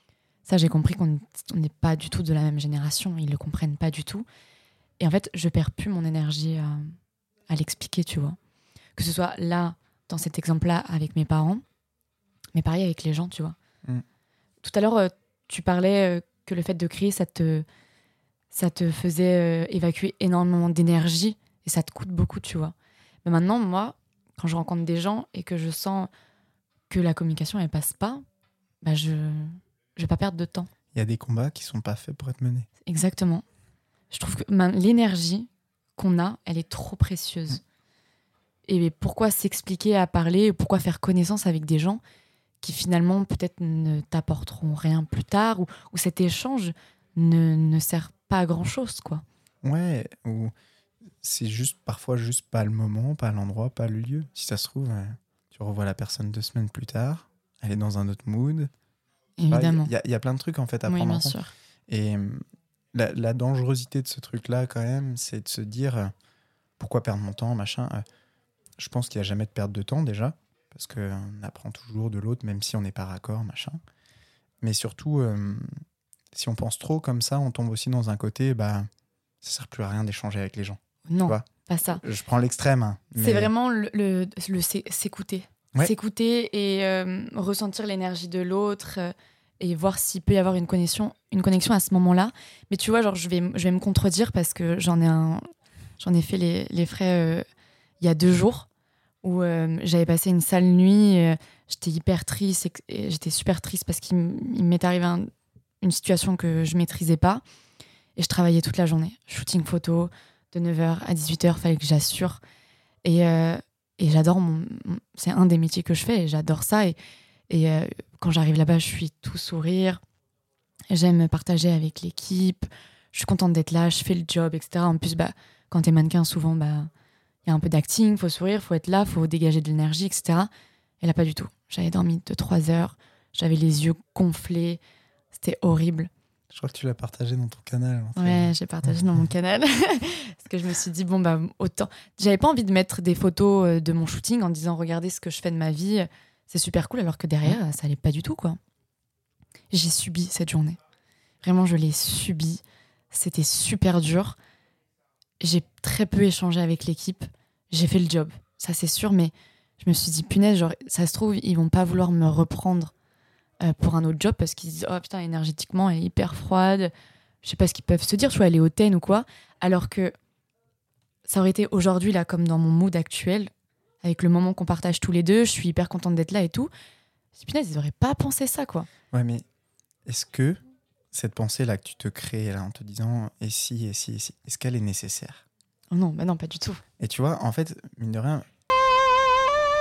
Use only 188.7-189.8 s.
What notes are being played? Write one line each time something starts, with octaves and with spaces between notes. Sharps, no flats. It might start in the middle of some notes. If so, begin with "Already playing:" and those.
Already playing: C5
D5